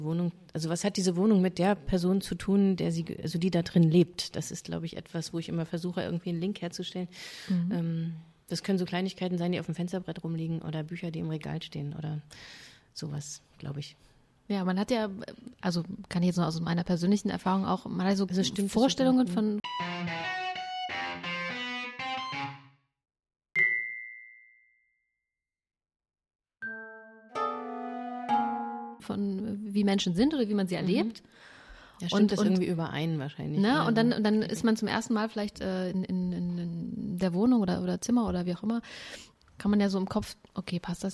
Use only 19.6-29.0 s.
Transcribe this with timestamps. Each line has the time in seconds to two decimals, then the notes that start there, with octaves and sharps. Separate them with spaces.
19.65 B5
19.80 F3
20.08 E3
20.24 F#4
20.56 F#5
20.90 F2
21.24 F3
21.51 B3
22.00 C4
22.18 C6
22.32 C#3
23.56 B6 C7
26.62 A3 G6
27.35 B3 G#4 A4 D5 F5
28.29 A#3 C4 G#5